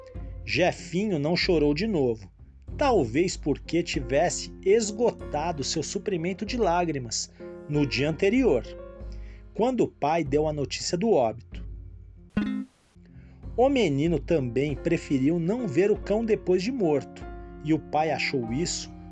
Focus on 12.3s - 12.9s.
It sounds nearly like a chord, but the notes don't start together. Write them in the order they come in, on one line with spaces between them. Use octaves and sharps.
G#3 D4 C4